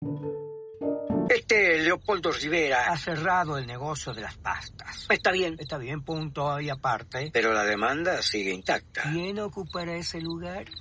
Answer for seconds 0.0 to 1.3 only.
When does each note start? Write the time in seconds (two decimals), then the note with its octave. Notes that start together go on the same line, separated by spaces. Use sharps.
0.02 D3 B4
0.23 A4
0.81 D4 A#4 D5 D#5
1.10 D#3 F3 F#3 A3 A#3 D4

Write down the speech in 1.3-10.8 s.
Este Leopoldo Rivera ha cerrado el negocio de las pastas. Está bien. Está bien, punto y aparte. Pero la demanda sigue intacta. ¿Quién ocupará ese lugar?